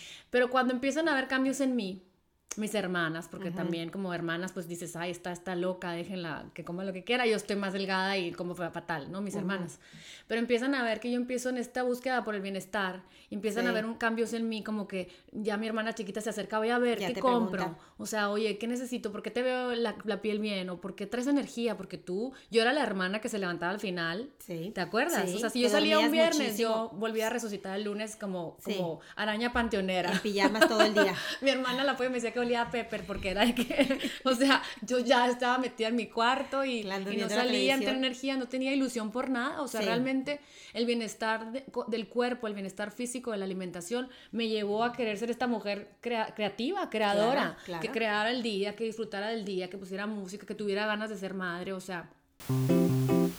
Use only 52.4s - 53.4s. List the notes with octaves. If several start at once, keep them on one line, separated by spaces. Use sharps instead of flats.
C3
F3 C4 E4 G4
C3
F3 C4 E4 G4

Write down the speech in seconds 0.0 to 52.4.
Pero cuando empiezan a haber cambios en mí, mis hermanas, porque también como hermanas, pues dices, ay, está, está loca, déjenla que coma lo que quiera, yo estoy más delgada y como fue fatal, ¿no? Mis hermanas. Pero empiezan a ver que yo empiezo en esta búsqueda por el bienestar, empiezan a ver un cambios en mí, como que ya mi hermana chiquita se acerca, voy a ver qué compro. O sea, oye, ¿qué necesito? ¿Por qué te veo la, piel bien? ¿O por qué traes energía? Porque tú, yo era la hermana que se levantaba al final, sí. ¿te acuerdas? o sea, si yo salía un viernes, yo volvía a resucitar el lunes como, como araña panteonera. En pijamas todo el día. mi hermana la fue y me decía que olía a Pepper porque era de que, o sea, yo ya estaba metida en mi cuarto y, no salía, no tenía energía, no tenía ilusión por nada, o sea, realmente el bienestar del cuerpo, el bienestar físico, de la alimentación, me llevó a querer ser esta mujer creativa, creadora, que creara el día, que disfrutara del día, que pusiera música, que tuviera ganas de ser madre, o sea.